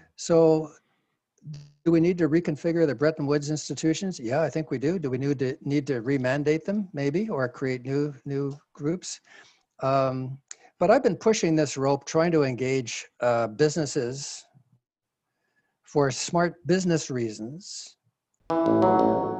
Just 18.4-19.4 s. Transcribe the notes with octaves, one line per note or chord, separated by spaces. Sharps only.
E3
A1
F#3
A1